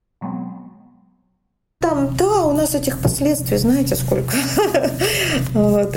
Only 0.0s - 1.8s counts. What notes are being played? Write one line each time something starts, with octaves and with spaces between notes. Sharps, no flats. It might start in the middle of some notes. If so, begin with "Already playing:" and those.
B2 F#3 G#3 B3 C4